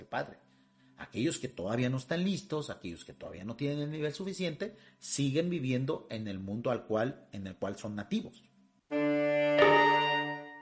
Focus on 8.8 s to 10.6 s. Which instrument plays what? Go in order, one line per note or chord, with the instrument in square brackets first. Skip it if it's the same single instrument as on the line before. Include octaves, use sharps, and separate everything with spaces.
[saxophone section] D3 D4
[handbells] G#4 D5 [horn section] A#5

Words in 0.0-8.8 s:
el Padre. Aquellos que todavía no están listos, aquellos que todavía no tienen el nivel suficiente, siguen viviendo en el mundo al cual, en el cual son nativos.